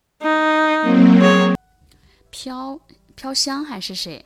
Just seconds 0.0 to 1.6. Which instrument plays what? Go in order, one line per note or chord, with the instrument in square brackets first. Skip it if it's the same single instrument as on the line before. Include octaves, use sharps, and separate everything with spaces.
[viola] D#4
[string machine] F#3 A#3 C4
[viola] G#4 C#5